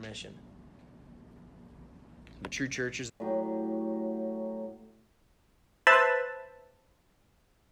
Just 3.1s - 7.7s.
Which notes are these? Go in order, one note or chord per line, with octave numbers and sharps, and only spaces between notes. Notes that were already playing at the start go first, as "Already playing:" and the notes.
A2 F#3 G4
B4 C5 E5 A5